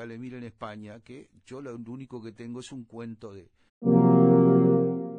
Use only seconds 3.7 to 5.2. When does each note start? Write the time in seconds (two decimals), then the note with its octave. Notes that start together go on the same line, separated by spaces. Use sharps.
3.85 C3 F3 F#3 A#3